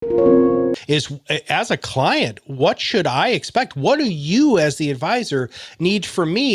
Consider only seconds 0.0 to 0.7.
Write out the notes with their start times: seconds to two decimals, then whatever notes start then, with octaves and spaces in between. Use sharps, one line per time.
0.02 A#4
0.10 F4
0.18 C#5
0.26 C4